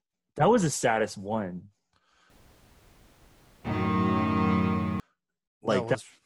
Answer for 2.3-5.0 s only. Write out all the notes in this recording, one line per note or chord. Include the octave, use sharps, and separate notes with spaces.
F#2 A2 D#3 F#3